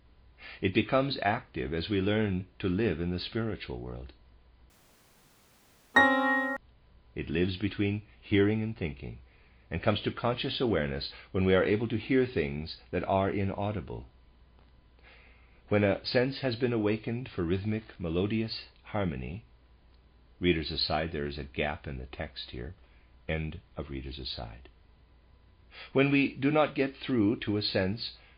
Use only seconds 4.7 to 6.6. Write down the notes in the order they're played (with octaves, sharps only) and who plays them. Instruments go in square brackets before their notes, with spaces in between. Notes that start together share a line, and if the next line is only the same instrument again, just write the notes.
[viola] C4 [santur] C#4 [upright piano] A#6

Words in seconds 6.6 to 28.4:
It lives between hearing and thinking, and comes to conscious awareness when we are able to hear things that are inaudible when a sense has been awakened for rhythmic, melodious harmony, readers aside, there is a gap in the text here, end of readers aside. When we do not get through to a sense